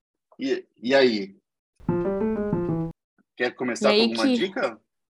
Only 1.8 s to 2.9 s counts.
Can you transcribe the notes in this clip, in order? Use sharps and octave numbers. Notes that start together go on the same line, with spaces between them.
F3
G3
A3
G#3
F3
E3